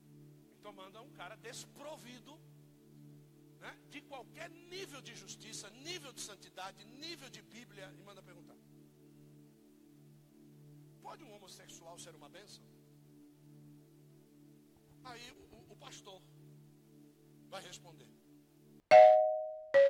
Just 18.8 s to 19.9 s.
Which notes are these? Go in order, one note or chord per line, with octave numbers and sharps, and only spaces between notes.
D#5 F#5
C#5